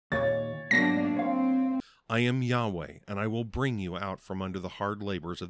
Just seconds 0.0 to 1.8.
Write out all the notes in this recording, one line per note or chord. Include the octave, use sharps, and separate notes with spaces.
D#2 A#2 C#5 A6
G#2 B2 F#3 A#3 D4 A#6
C4 C#5 F5